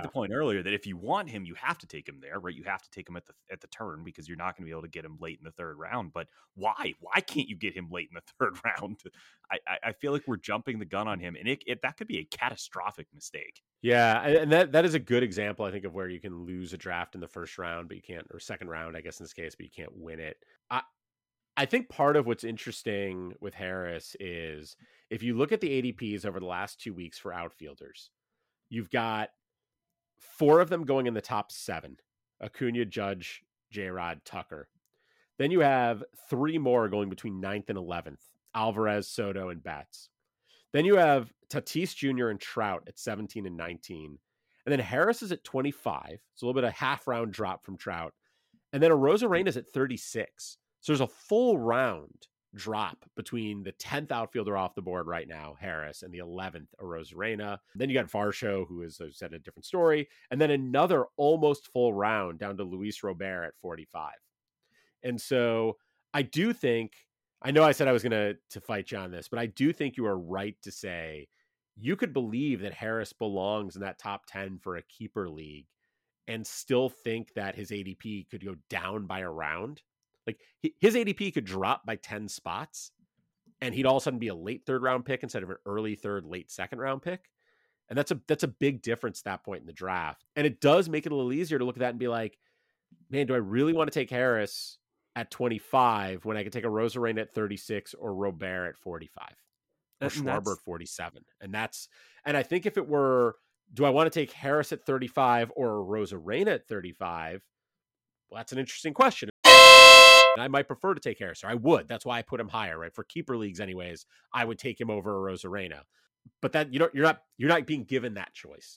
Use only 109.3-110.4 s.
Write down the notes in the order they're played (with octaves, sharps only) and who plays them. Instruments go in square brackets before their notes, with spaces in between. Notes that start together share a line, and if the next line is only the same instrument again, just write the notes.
[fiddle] C5 E5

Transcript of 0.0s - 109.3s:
made the point earlier that if you want him, you have to take him there, right? You have to take him at the at the turn because you're not going to be able to get him late in the third round. But why? Why can't you get him late in the third round? I I feel like we're jumping the gun on him, and it, it that could be a catastrophic mistake. Yeah, and that that is a good example, I think, of where you can lose a draft in the first round, but you can't, or second round, I guess in this case, but you can't win it. I I think part of what's interesting with Harris is if you look at the ADPs over the last two weeks for outfielders, you've got four of them going in the top seven Acuna, Judge, J Rod, Tucker. Then you have three more going between ninth and 11th Alvarez, Soto, and Betts. Then you have Tatis Jr. and Trout at 17 and 19. And then Harris is at 25. It's a little bit of half round drop from Trout. And then Arozarena is at 36. So there's a full round drop between the 10th outfielder off the board right now, Harris, and the 11th, Arozarena. Then you got Varsho, who is, as said, a different story. And then another almost full round down to Luis Robert at 45. And so I do think, I know I said I was going to fight you on this, but I do think you are right to say you could believe that Harris belongs in that top 10 for a keeper league and still think that his ADP could go down by a round like his ADP could drop by 10 spots and he'd all of a sudden be a late third round pick instead of an early third, late second round pick. And that's a that's a big difference at that point in the draft. And it does make it a little easier to look at that and be like, man, do I really want to take Harris at 25 when I could take a Arozarena at 36 or Robert at 45 or Schwarber at 47? And that's and I think if it were, do I want to take Harris at 35 or Arozarena at 35? Well, that's an interesting question.